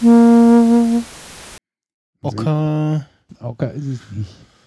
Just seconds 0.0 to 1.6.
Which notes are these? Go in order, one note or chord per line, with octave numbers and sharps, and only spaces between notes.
A#3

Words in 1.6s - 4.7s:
Ocker. Ocker ist es nicht.